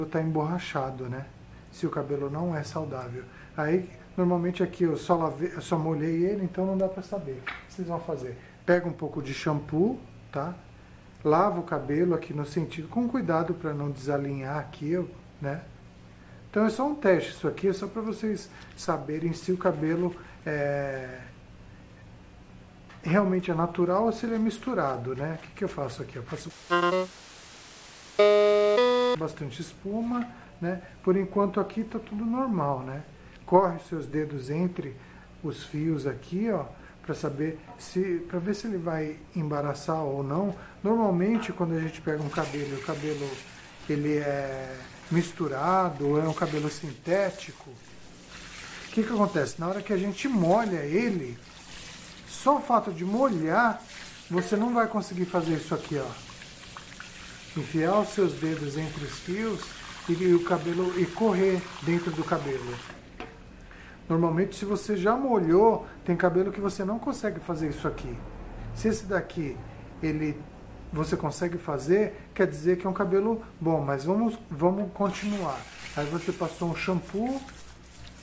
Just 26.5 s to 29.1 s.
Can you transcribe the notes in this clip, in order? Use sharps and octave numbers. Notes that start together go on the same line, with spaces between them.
F3
F3
F#3
G#3
B3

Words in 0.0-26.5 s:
está emborrachado, né? Se o cabelo não é saudável. Aí normalmente aqui eu só eu só molhei ele, então não dá para saber. O que vocês vão fazer? Pega um pouco de shampoo, tá? Lava o cabelo aqui no sentido, com cuidado para não desalinhar aqui, né? Então é só um teste, isso aqui é só para vocês saberem se o cabelo é, realmente é natural ou se ele é misturado, né? O que, que eu faço aqui? Eu faço